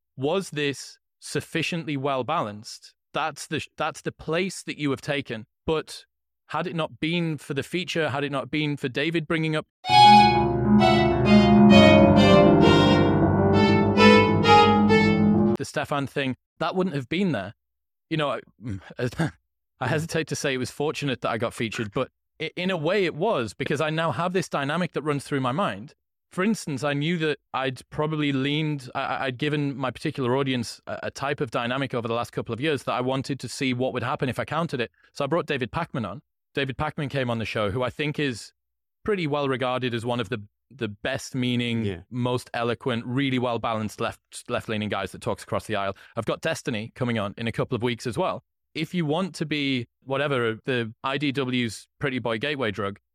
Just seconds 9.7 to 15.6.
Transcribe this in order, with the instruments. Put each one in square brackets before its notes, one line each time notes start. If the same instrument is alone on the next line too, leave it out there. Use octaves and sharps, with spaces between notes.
[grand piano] B2 [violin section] F#5 G#5
[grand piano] G#3
C#2
C#2
B2
G#3
[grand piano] C#2 [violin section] E5 F#5
[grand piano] C#2
B2
[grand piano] G#3 [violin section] D#5 F5
[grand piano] C#2
C#2
[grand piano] G2 [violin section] C#5 D#5
[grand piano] E3
G1
[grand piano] G3 [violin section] C5 D5
[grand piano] G2
E3
[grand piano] G1 [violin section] A#4 C5
[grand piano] G3
G2
E3
G1
G3
[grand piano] G#2 [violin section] A4
[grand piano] E3
A1
[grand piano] G#3 [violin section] A4 B4
[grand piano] G#2
E3
[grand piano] A1 [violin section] G#4 A#4
[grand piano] G#3
G#2
[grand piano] E3 [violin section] A4
[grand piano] A1
G#3
A#2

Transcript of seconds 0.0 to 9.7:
was this sufficiently well balanced? That's the, that's the place that you have taken. But had it not been for the feature, had it not been for David bringing up